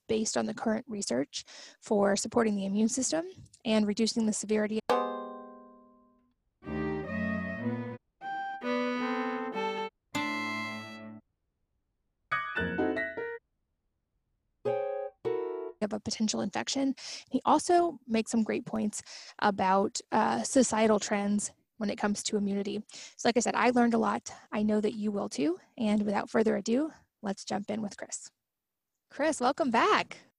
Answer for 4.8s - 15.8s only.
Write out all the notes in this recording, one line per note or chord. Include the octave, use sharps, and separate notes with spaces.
G#3 B3 G4 C5
D2 D#3 D#4 G4
F#2 A3 C#5 D#5 E5
A#2 B3
G5
B3 B4 D5
C4 A4
G3 A4 A5
A2 D4 E5 C6
D6 D#6 F#6 G#6 A#6 C#7
F#1 F2 A#4 F#6 A6 E7
C4 D#4 E4 F#4 A4
E5 A#6 B6
A#4
G#4 C5 C#5 F5 G5
E4 F#4 A4 A#4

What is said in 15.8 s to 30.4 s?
of a potential infection. He also makes some great points about uh, societal trends when it comes to immunity. So, like I said, I learned a lot. I know that you will too. And without further ado, let's jump in with Chris. Chris, welcome back.